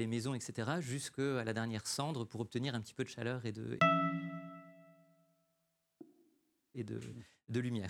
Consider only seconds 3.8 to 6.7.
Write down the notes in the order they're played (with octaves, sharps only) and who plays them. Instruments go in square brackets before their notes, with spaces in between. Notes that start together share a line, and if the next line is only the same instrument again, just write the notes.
[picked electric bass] E3 F3 C#4 [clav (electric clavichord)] E5